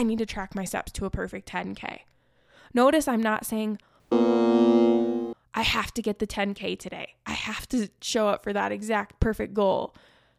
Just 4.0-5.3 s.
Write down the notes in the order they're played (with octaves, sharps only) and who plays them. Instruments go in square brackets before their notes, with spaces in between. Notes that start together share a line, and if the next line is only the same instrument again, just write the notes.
[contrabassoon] A#2 [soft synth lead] B3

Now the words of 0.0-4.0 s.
need to track my steps to a perfect 10k? Notice I'm not saying